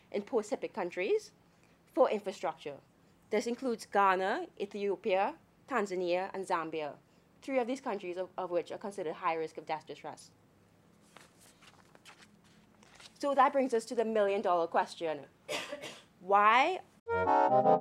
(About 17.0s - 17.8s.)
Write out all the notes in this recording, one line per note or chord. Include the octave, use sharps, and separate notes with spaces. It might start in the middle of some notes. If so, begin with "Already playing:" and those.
F#2 A#4
C#4 D#4 F#4 A4
C3 G#3 C4
D3 F3 G#3 B3 C4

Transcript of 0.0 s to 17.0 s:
in post-HIPC countries for infrastructure. This includes Ghana, Ethiopia, Tanzania, and Zambia, three of these countries of, of which are considered high risk of debt distress. So that brings us to the million dollar question. Why